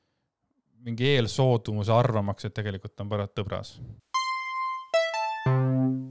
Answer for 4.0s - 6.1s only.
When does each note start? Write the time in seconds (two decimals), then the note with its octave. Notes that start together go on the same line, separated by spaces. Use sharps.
4.14 C6
4.94 E5
5.14 A5
5.46 C3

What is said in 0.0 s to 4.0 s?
mingi eelsoodumuse arvamaks, et tegelikult on parajalt tõbras.